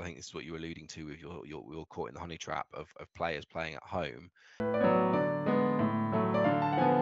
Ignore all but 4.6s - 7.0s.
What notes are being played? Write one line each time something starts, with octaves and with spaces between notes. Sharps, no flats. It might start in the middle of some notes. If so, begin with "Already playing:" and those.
Already playing: A2 B4
D5
F#3 B3 C#5
D3 D5
G#3 B3
A2
F#3 A3
D5
D3 F5
A5
F#5
F3 B3 G#5